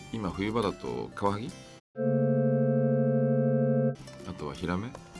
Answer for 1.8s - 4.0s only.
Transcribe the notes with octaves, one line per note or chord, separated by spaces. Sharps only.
C#3 A3 A#3 A4 C5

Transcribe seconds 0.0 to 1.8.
今冬場だとカワハギ